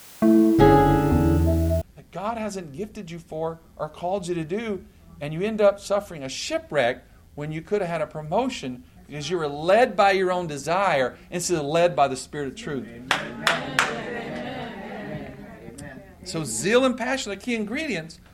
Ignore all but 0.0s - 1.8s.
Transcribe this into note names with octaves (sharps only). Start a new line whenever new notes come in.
A3 E4
F#1 D3 C#4 G#4
E2
E5